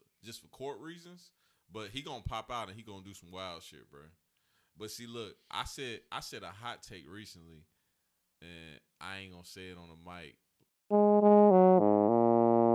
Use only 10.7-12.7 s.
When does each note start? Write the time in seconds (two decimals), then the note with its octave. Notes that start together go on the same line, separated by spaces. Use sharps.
10.92 G#3
11.22 G#3
11.51 F#3
11.79 G#2
12.09 A#2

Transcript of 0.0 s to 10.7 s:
just for court reasons. But he gonna pop out and he gonna do some wild shit, bro. But see, look, I said I said a hot take recently, and I ain't gonna say it on the mic